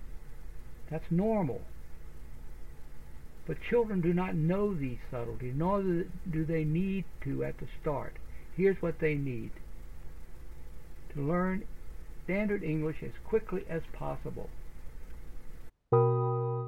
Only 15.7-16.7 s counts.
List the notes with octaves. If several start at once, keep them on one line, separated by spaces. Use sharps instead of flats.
B2 F#4 A#4 G5 B5 D#6